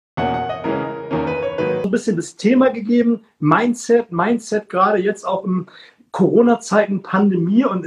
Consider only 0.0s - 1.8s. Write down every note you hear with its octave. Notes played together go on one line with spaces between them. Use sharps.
E2 B2 A#3 C#4 F#5
F#5
D#5
C#3 E3 G#3 C#4 A#4
E2 D#3 A#3 C#4 A#4
B4
C#5
G#2 D#3 F#3 A#3 B4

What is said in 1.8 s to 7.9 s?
ein bisschen das Thema gegeben, Mindset, Mindset gerade jetzt auch im Corona-Zeiten, Pandemie und